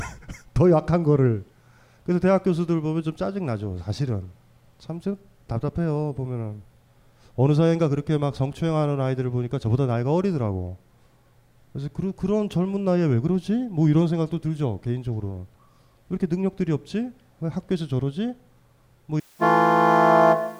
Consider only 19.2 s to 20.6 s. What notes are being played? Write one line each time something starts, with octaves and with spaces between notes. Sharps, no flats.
E3 A3 F4